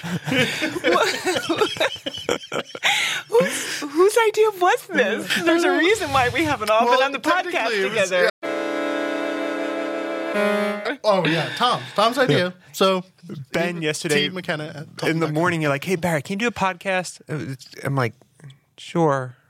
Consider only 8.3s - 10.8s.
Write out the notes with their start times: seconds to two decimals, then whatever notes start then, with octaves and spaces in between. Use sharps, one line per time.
8.44 D3 G#3 C4 D4 E4
10.34 G3 G#3